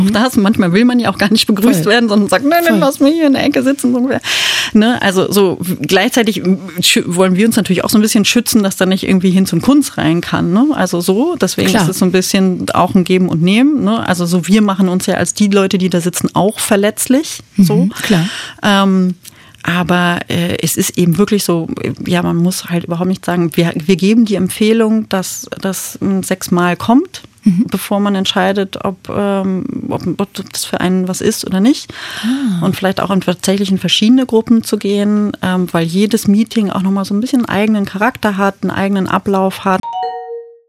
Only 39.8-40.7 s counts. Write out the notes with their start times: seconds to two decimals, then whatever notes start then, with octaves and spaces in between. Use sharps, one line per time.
39.83 A#5
39.93 F#5
40.03 A#4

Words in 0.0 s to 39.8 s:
Auch das. Manchmal will man ja auch gar nicht begrüßt Voll. werden, sondern sagt, nein, nein, lass mich hier in der Ecke sitzen. So Ne? Also so gleichzeitig wollen wir uns natürlich auch so ein bisschen schützen, dass da nicht irgendwie hin zum Kunst rein kann. Ne? Also so, deswegen Klar. ist es so ein bisschen auch ein Geben und Nehmen. Ne? Also so wir machen uns ja als die Leute, die da sitzen, auch verletzlich. Mhm, so. Klar. Ähm, aber äh, es ist eben wirklich so, ja, man muss halt überhaupt nicht sagen, wir, wir geben die Empfehlung, dass das sechsmal kommt mhm. bevor man entscheidet, ob, ähm, ob, ob, das für einen was ist oder nicht. Ah. Und vielleicht auch in, tatsächlich in verschiedene Gruppen zu gehen, ähm, weil jedes Meeting auch nochmal so ein bisschen einen eigenen Charakter hat, einen eigenen Ablauf hat.